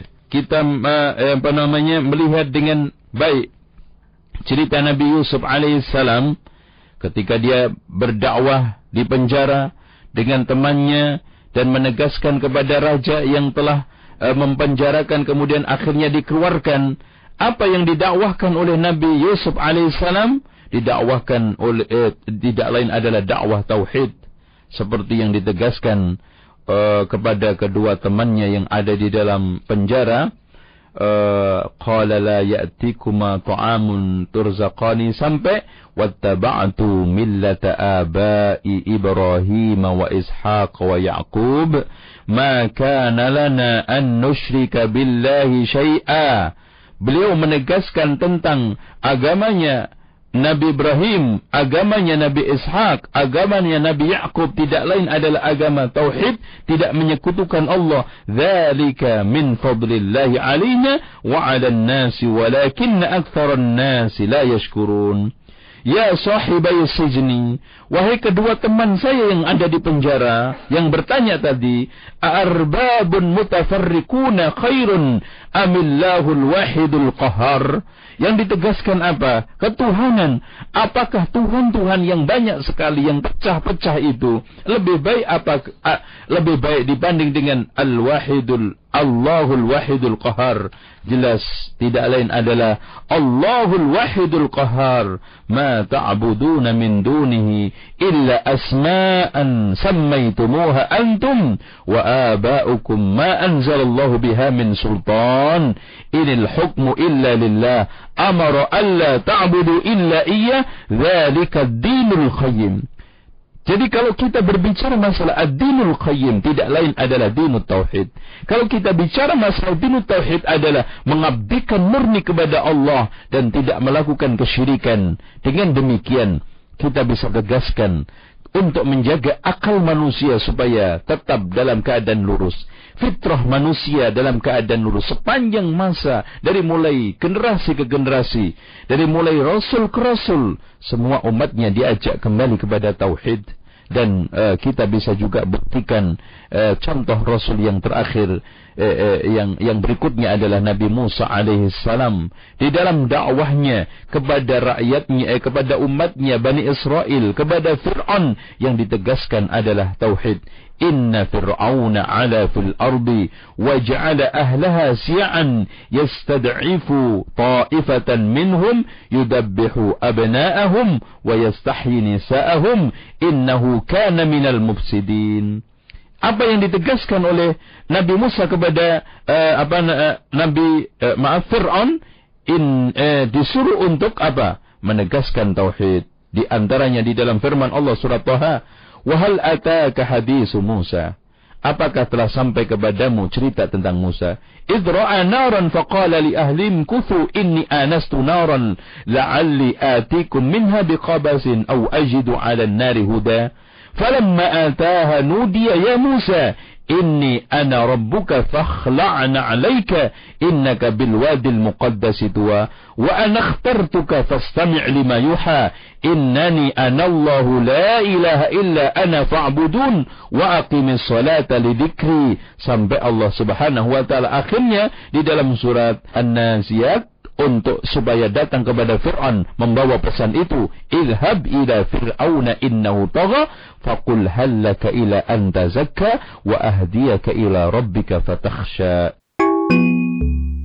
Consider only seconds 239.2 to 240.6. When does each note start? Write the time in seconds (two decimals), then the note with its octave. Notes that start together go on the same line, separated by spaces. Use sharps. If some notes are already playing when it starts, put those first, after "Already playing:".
239.39 E4 G4 G#5 C#6
239.70 F3 B3 D#7
240.21 C#2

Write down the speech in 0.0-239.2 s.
kita uh, apa namanya melihat dengan baik cerita Nabi Yusuf alaihi salam ketika dia berdakwah di penjara dengan temannya dan menegaskan kepada raja yang telah uh, mempenjarakan kemudian akhirnya dikeluarkan apa yang didakwahkan oleh Nabi Yusuf alaihissalam didakwahkan oleh eh, tidak lain adalah dakwah tauhid seperti yang ditegaskan uh, kepada kedua temannya yang ada di dalam penjara uh, qala la ya'tikuma ta'amun turzaqani sampai wattaba'tu millata abai Ibrahim wa Ishaq wa Yaqub ma kana lana an nusyrika billahi syai'a. Beliau menegaskan tentang agamanya Nabi Ibrahim, agamanya Nabi Ishaq, agamanya Nabi Yaqub tidak lain adalah agama tauhid, tidak menyekutukan Allah. Dzalika min fadlillahi alaina wa 'alan nasi walakinna aktharan nasi la yashkurun. Ya sahibai sijni, wahai kedua teman saya yang ada di penjara, yang bertanya tadi, arbabun mutafarriquna khairun amillahul wahidul qahar? Yang ditegaskan apa? Ketuhanan. Apakah Tuhan-Tuhan yang banyak sekali yang pecah-pecah itu lebih baik apa lebih baik dibanding dengan Al-Wahidul Allahul Wahidul Qahar. Jelas tidak lain adalah Allahul Wahidul Qahar. Ma ta'buduna min dunihi illa asma'an sammaytumuha antum wa aba'ukum ma anzalallahu biha min sultan. Inil hukmu illa lillah. Amara alla ta'budu illa iya. Dhalika dinul khayyim. Jadi kalau kita berbicara masalah ad-dinul qayyim tidak lain adalah dinul tauhid. Kalau kita bicara masalah dinul tauhid adalah mengabdikan murni kepada Allah dan tidak melakukan kesyirikan. Dengan demikian kita bisa tegaskan untuk menjaga akal manusia supaya tetap dalam keadaan lurus. Fitrah manusia dalam keadaan lurus sepanjang masa dari mulai generasi ke generasi, dari mulai rasul ke rasul, semua umatnya diajak kembali kepada tauhid dan uh, kita bisa juga buktikan uh, contoh Rasul yang terakhir uh, uh, yang yang berikutnya adalah Nabi Musa alaihissalam di dalam dakwahnya kepada rakyatnya eh, kepada umatnya Bani Israel kepada Fir'aun yang ditegaskan adalah tauhid. Inna fir'auna ala fil ardi wa ja'ala ahlaha si'an yastad'ifu ta'ifatan minhum yudabbihu abna'ahum wa yastahyi nisa'ahum innahu kana minal mufsidin. Apa yang ditegaskan oleh Nabi Musa kepada uh, apa uh, Nabi uh, maaf Fir'aun in uh, disuruh untuk apa? Menegaskan tauhid. Di antaranya di dalam firman Allah surat Taha. "Wa hal ataka hadisu Musa?" Apakah telah sampai kepadamu cerita tentang Musa? Idra'a naran faqala li ahlim kuthu inni anastu naran la'alli atikum minha biqabasin aw ajidu 'ala an-nari huda. Falamma ataha nudiya ya Musa inni ana rabbuka fakhla'na 'alayka innaka bil wadil muqaddas tuwa wa ana akhtartuka fastami' lima yuha innani ana Allah la ilaha illa ana fa'budun wa aqimis salata lidikri sampai Allah Subhanahu wa taala akhirnya di dalam surat An-Nasiyat untuk supaya datang kepada Fir'aun membawa pesan itu idhab ila fir'auna innahu tagha faqul hallaka ila an tazakka wa ahdiyaka ila rabbika fatakhsha.